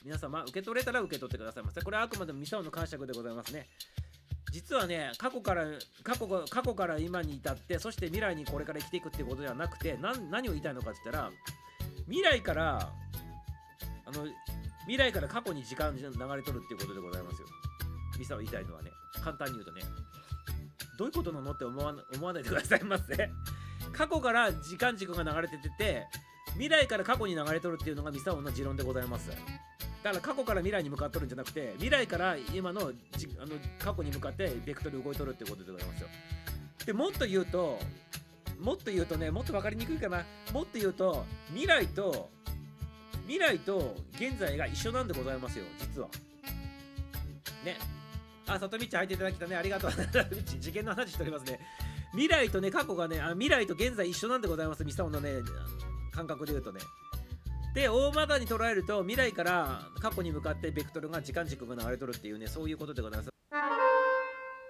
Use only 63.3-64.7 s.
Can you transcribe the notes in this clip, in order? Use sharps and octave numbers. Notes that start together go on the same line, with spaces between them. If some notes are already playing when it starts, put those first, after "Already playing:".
D4
C#4
A#4
C5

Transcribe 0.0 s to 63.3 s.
皆様受け取れたら受け取ってくださいませ。これはあくまでもミサオの解釈でございますね。実はね過去から過去過去から今に至ってそして未来にこれから生きていくってことではなくて何を言いたいのかって言ったら未来からあの未来から過去に時間流れとるっていうことでございますよ。ミサは言いたいのはね簡単に言うとね。どういうことなのって思わ思わないでくださいませ過去から時間軸が流れててて未来から過去に流れとるっていうのがミサオの持論でございます。だから過去から未来に向かっとるんじゃなくて未来から今のじあの過去に向かってベクトル動いとるってことでございますよ。でもっと言うともっと言うとねもっと分かりにくいかな。もっと言うと未来と未来と現在が一緒なんでございますよ実は。ね。あ里道入っていただきたね。ありがとう。次元の話しておりますね。未来とね過去がねあ未来と現在一緒なんでございます。ミサオのね感覚で言うとね。で大まかに捉えると未来から過去に向かってベクトルが時間軸が流れとるっていうねそういうことでございます。